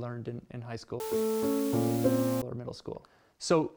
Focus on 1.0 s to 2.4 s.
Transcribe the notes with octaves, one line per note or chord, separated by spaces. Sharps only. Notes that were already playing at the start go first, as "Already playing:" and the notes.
Already playing: A4
A3
C#4
A#2
C4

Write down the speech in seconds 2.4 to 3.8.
or middle school. So,